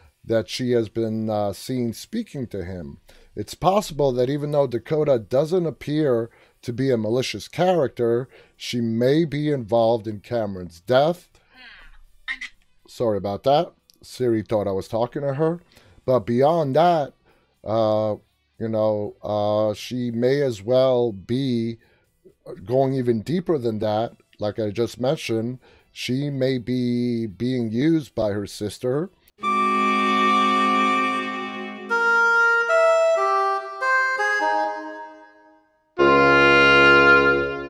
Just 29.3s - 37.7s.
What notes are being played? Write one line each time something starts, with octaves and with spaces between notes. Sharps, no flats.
G#3 C4 F#4 D6
A#4
E5
G4
C5
G#4
D#4
C#2 F4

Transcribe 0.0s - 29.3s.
that she has been uh, seen speaking to him. It's possible that even though Dakota doesn't appear to be a malicious character, she may be involved in Cameron's death. Sorry about that. Siri thought I was talking to her. But beyond that, uh, you know, uh, she may as well be going even deeper than that. Like I just mentioned, she may be being used by her sister.